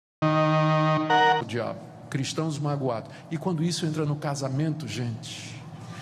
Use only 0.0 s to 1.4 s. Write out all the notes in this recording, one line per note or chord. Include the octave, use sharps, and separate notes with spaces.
D#3
A#4 F#5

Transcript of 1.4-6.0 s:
diabo. Cristãos magoados. E quando isso entra no casamento, gente,